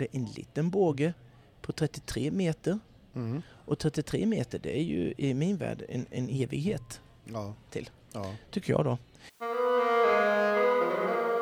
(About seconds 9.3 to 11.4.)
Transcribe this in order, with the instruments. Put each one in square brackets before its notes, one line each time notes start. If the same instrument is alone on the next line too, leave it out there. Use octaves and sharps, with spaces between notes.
[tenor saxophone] A#3
B3
A#3
G#3
B3
F3
F#3
G#3
A#3